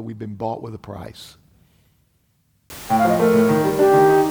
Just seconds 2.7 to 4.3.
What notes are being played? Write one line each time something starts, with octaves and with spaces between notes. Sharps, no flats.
A2 G5
F5
F3 D#5
A3 A#4
A2
D#3
G3
D4 G4
D#3
D#4